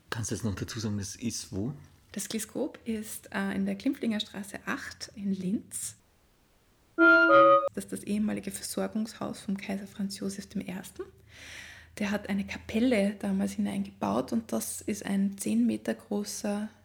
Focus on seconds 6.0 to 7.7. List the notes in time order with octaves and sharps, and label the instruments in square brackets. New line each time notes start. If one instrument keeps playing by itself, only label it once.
[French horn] E4 [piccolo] F6
[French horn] C#5 [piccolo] D#6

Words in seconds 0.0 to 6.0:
Kannst du jetzt noch dazu sagen, das ist wo? Das Kliskop ist äh, in der Klimpflinger Straße 8 in Linz.